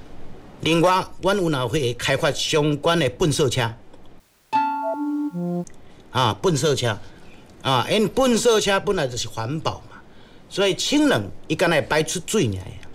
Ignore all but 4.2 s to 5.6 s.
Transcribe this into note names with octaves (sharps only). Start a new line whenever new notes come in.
C#4 A5
E5
D4
F3